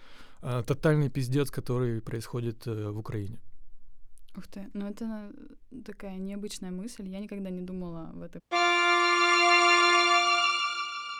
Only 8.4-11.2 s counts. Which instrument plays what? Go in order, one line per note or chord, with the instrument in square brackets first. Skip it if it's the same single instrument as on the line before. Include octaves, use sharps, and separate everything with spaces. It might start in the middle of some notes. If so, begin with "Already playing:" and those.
[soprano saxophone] F4 [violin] D6 F6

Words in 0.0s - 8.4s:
э, тотальный пиздец, который происходит э, в Украине. Ух ты, ну это такая необычная мысль. Я никогда не думала в этой